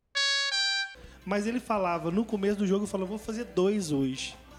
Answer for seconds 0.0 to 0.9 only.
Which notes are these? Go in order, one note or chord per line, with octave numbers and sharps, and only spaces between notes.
C#5
G5